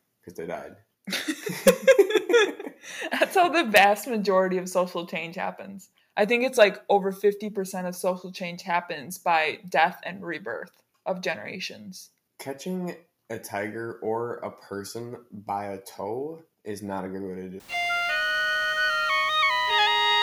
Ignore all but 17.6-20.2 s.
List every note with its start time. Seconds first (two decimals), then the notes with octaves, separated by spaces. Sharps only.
17.70 F5
17.89 F6
18.09 D#5 F#6
18.76 F#6
18.90 F6
19.09 C#6
19.29 D#6
19.43 C#6
19.50 B5
19.69 G#4 A#5
19.79 G#5
19.87 A#5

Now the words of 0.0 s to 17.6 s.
because they died. That's how the vast majority of social change happens. I think it's like over 50% of social change happens by death and rebirth of generations. Catching a tiger or a person by a toe is not a good way to do